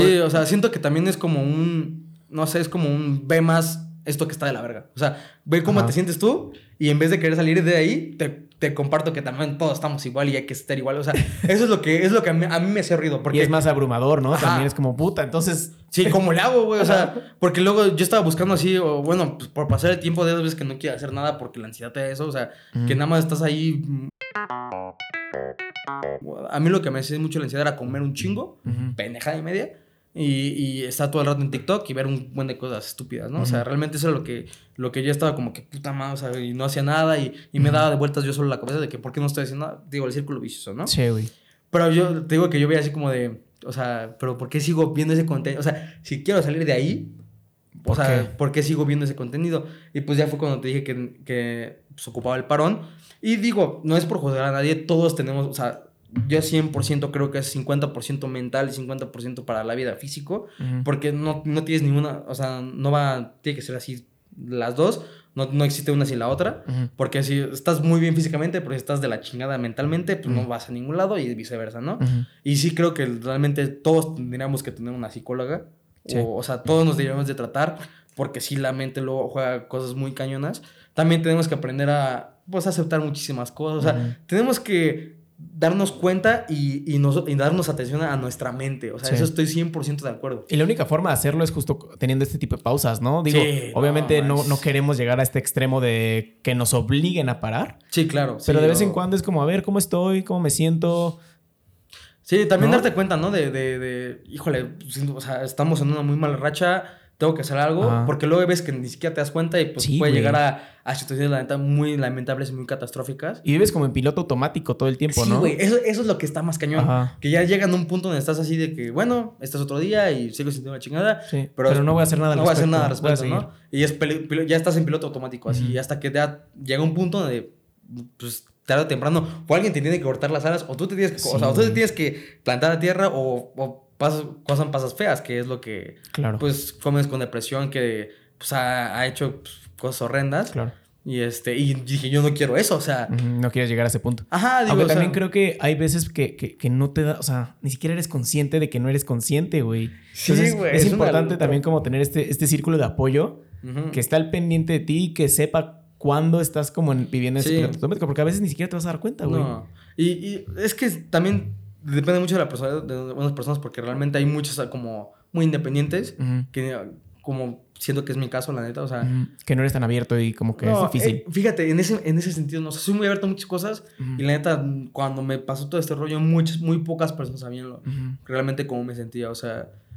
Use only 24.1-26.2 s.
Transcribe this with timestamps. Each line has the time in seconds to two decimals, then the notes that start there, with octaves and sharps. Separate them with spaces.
24.21 C5
24.35 G#3
24.50 B2
24.72 F#2
25.00 F#5
25.14 E4
25.34 C2
25.59 F#4
25.76 F#5
25.87 C#3
26.03 C#2